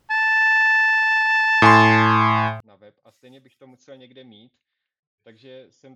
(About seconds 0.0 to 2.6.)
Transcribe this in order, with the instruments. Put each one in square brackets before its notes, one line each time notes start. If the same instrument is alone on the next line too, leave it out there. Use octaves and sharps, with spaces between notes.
[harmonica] A5
[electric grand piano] A2 G#5 C6